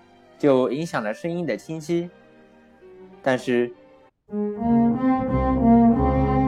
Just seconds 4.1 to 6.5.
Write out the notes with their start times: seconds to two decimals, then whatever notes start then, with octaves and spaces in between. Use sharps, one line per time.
4.31 G#3
4.63 D#2 C#3 A#3
4.96 C4
5.29 C2 C3 C4
5.62 A#3
5.95 C#2 C#3 C4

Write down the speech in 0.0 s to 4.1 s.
就影响了声音的清晰。但是，